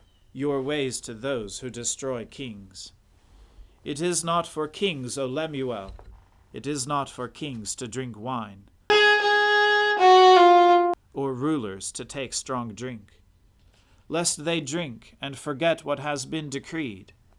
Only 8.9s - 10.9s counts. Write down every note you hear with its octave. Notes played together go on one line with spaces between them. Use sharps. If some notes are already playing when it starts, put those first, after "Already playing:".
Already playing: G#4
G#4
F#4
F4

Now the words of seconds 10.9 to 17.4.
or rulers to take strong drink, lest they drink and forget what has been decreed,